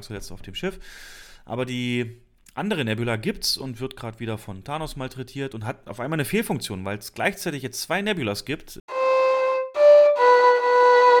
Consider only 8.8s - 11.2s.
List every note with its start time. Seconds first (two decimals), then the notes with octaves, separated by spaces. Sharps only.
8.93 C5
9.77 D5
10.18 B4
10.60 B4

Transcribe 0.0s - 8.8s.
zuletzt auf dem Schiff. Aber die andere Nebula gibt's und wird gerade wieder von Thanos malträtiert und hat auf einmal eine Fehlfunktion, weil es gleichzeitig jetzt zwei Nebulas gibt.